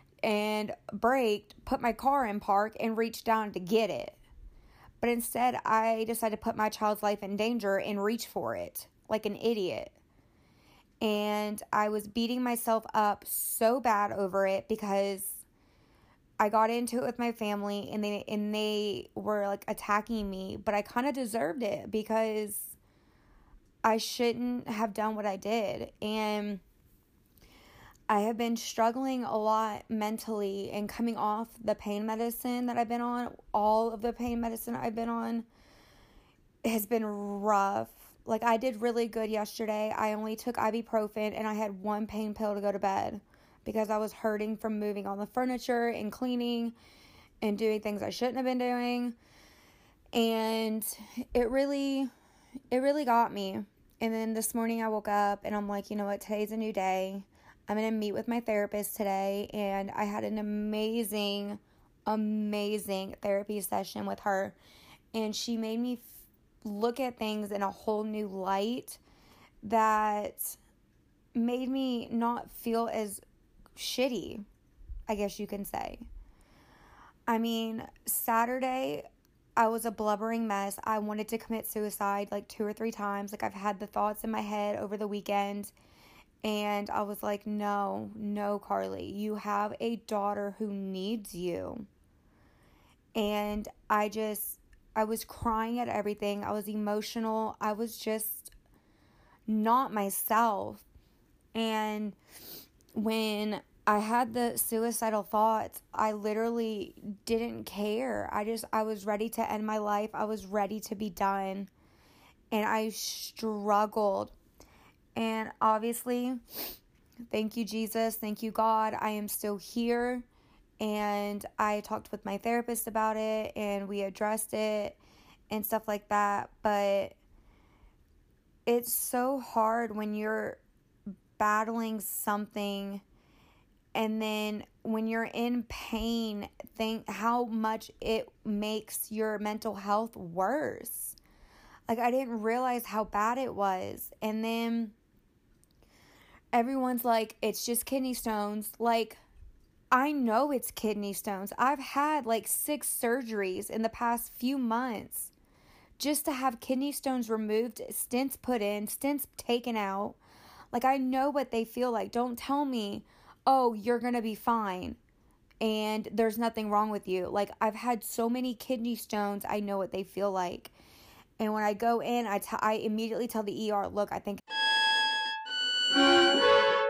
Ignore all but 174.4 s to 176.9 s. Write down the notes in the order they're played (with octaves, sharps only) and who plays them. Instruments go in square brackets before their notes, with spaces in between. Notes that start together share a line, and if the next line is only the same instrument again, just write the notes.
[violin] A5 G#6
F#6
[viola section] C#4 F4 G5
A4 B4 C#5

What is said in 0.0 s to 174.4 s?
and braked, put my car in park, and reached down to get it. But instead, I decided to put my child's life in danger and reach for it like an idiot. And I was beating myself up so bad over it because I got into it with my family and they and they were like attacking me, but I kind of deserved it because I shouldn't have done what I did. And I have been struggling a lot mentally and coming off the pain medicine that I've been on. All of the pain medicine I've been on has been rough. Like, I did really good yesterday. I only took ibuprofen and I had one pain pill to go to bed because I was hurting from moving on the furniture and cleaning and doing things I shouldn't have been doing. And it really, it really got me. And then this morning I woke up and I'm like, you know what? Today's a new day. I'm going to meet with my therapist today, and I had an amazing, amazing therapy session with her, and she made me look at things in a whole new light that made me not feel as shitty, I guess you can say. I mean, Saturday, I was a blubbering mess. I wanted to commit suicide like two or three times. Like, I've had the thoughts in my head over the weekend. And I was like, no, no, Carly, you have a daughter who needs you. And I just, I was crying at everything. I was emotional. I was just not myself. And when I had the suicidal thoughts, I literally didn't care. I just, I was ready to end my life. I was ready to be done. And I struggled. And obviously, thank you, Jesus. Thank you, God. I am still here. And I talked with my therapist about it and we addressed it and stuff like that. But it's so hard when you're battling something and then when you're in pain think how much it makes your mental health worse. Like i didn't realize how bad it was. And then everyone's like it's just kidney stones. Like i know it's kidney stones i've had like six surgeries in the past few months just to have kidney stones removed stents put in stents taken out like i know what they feel like don't tell me oh, you're going to be fine and there's nothing wrong with you. Like, I've had so many kidney stones, I know what they feel like. And when I go in, I, t- I immediately tell the ER, look, I think